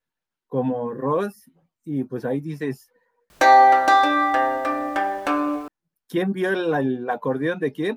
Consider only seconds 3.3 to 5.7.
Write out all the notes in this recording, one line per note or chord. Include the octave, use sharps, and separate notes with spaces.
C3 G4
G3
G4
D4
C3
D4
G3
D3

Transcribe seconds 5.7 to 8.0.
¿quién vio el acordeón de quién?